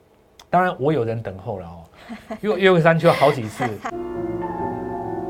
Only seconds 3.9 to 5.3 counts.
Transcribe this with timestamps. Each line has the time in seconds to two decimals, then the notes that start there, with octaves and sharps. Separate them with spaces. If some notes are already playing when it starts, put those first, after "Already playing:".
Already playing: B1 F4 F5
4.15 A2 F3
4.42 A5
4.50 G#5
4.59 B1 G4 G5
4.93 F5
5.04 A2 F3 F#4 F#5